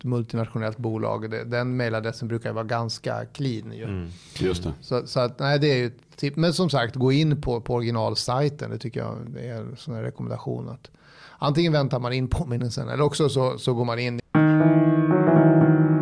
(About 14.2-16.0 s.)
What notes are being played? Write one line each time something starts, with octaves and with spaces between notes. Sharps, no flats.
D#3
E3
F#3
E3
D#3
D#3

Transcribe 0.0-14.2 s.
multinationellt bolag. Det, den mailadressen brukar vara ganska clean ju. Just det. Så, så att, nej, det är ju ett tips. Men som sagt, gå in på, på originalsajten. Det tycker jag är en sån här rekommendation. Att antingen väntar man in påminnelsen eller också så, så går man in